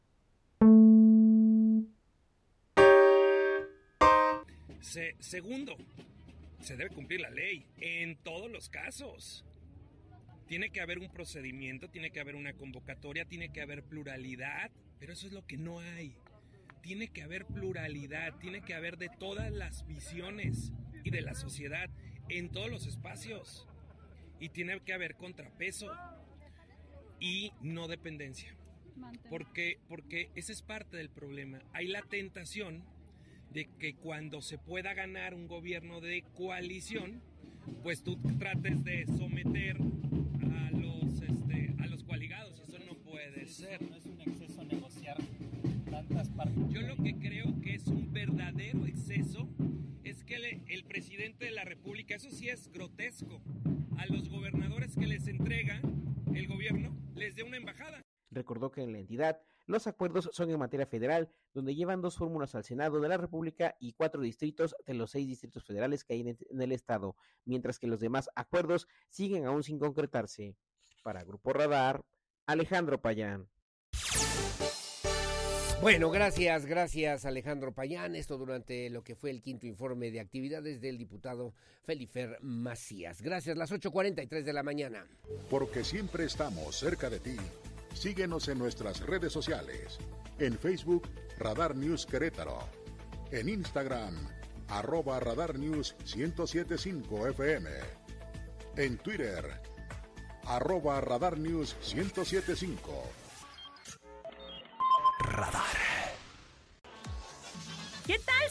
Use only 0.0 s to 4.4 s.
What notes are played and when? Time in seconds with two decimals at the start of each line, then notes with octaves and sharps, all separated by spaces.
0.62 A3
2.77 D#4 G4 C#5
4.01 D#4 C5 C6 D6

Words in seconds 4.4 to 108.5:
segundo, se debe cumplir la ley en todos los casos. Tiene que haber un procedimiento, tiene que haber una convocatoria, tiene que haber pluralidad, pero eso es lo que no hay. Tiene que haber pluralidad, tiene que haber de todas las visiones y de la sociedad en todos los espacios. Y tiene que haber contrapeso y no dependencia. Porque, porque ese es parte del problema. Hay la tentación de que cuando se pueda ganar un gobierno de coalición, pues tú trates de someter a los, este, a los coaligados. Eso no puede ser. No es un exceso negociar tantas partes. Yo lo que creo que es un verdadero exceso es que el presidente de la República, eso sí es grotesco, a los gobernadores que les entrega el gobierno, les dé una embajada. Recordó que en la entidad los acuerdos son en materia federal, donde llevan dos fórmulas al Senado de la República y cuatro distritos de los seis distritos federales que hay en el Estado, mientras que los demás acuerdos siguen aún sin concretarse. Para Grupo Radar, Alejandro Payán. Bueno, gracias, gracias Alejandro Payán. Esto durante lo que fue el quinto informe de actividades del diputado Felifer Macías. Gracias, las 8.43 de la mañana. Porque siempre estamos cerca de ti. Síguenos en nuestras redes sociales. En Facebook, Radar News Querétaro. En Instagram, arroba Radar News 1075 FM. En Twitter, arroba Radar News 1075. Radar. ¿Qué tal?